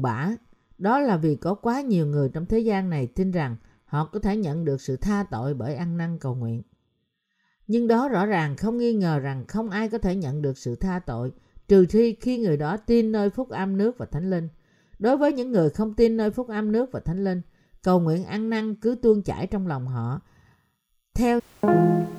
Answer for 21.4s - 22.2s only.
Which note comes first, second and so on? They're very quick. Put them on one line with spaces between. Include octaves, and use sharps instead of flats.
G#3 F4 E3